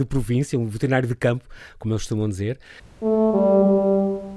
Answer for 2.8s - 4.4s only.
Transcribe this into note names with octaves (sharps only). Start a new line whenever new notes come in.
A3
G3
G3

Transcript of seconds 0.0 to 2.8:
de província, um veterinário de campo, como eles costumam dizer.